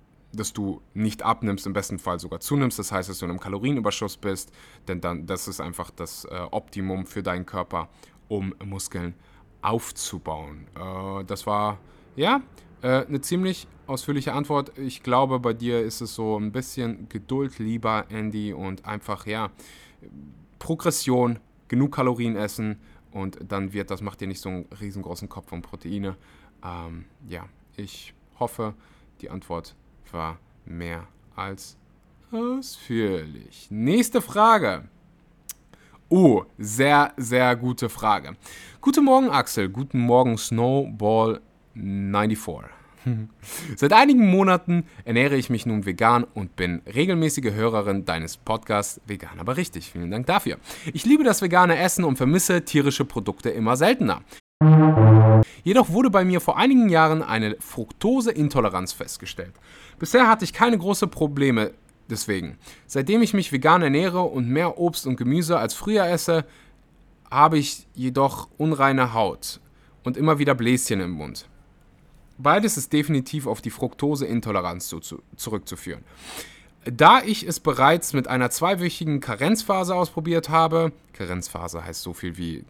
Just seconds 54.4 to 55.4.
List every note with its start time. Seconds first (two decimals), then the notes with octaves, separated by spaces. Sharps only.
54.61 D#3
54.96 A2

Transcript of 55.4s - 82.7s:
Jedoch wurde bei mir vor einigen Jahren eine Fructoseintoleranz festgestellt. Bisher hatte ich keine großen Probleme deswegen. Seitdem ich mich vegan ernähre und mehr Obst und Gemüse als früher esse, habe ich jedoch unreine Haut und immer wieder Bläschen im Mund. Beides ist definitiv auf die Fructoseintoleranz zu, zu, zurückzuführen. Da ich es bereits mit einer zweiwöchigen Karenzphase ausprobiert habe, Karenzphase heißt so viel wie